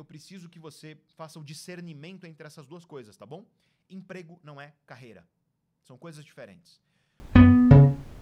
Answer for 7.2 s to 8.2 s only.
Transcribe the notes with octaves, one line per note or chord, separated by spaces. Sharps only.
F#2 B3
C#3